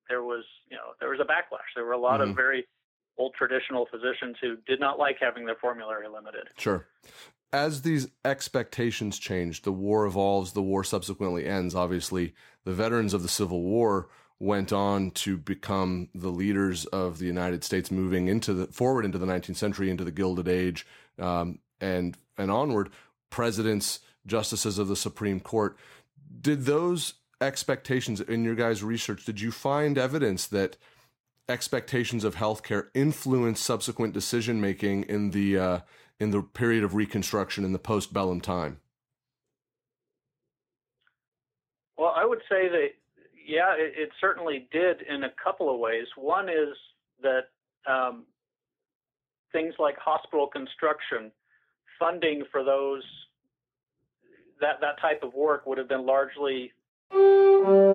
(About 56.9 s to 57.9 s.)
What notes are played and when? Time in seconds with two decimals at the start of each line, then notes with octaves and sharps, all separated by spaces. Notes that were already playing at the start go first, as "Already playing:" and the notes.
57.13 G4
57.63 G3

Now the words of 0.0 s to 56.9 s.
there was, you know, there was a backlash. There were a lot mm-hmm. of very old traditional physicians who did not like having their formulary limited. Sure. As these expectations change, the war evolves, the war subsequently ends. Obviously, the veterans of the Civil War went on to become the leaders of the United States, moving into the forward into the 19th century, into the Gilded Age, um, and and onward. Presidents, justices of the Supreme Court. Did those expectations in your guys' research, did you find evidence that expectations of healthcare influence subsequent decision making in the uh, in the period of Reconstruction in the postbellum time? Well, I would say that yeah, it, it certainly did in a couple of ways. One is that um, things like hospital construction, funding for those that that type of work would have been largely